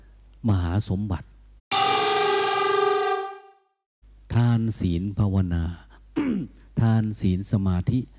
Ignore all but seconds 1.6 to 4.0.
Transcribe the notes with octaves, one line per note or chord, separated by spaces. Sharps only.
G4 G#4